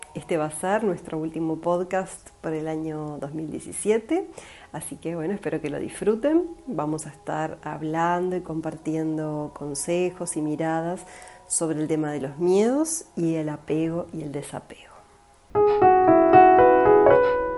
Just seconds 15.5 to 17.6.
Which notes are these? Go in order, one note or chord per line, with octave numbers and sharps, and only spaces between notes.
G#4
F#4
E4
F#4
B4
G#4
C#5
B4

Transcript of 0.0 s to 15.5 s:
Este va a ser nuestro último podcast por el año 2017, así que bueno, espero que lo disfruten. Vamos a estar hablando y compartiendo consejos y miradas sobre el tema de los miedos y el apego y el desapego.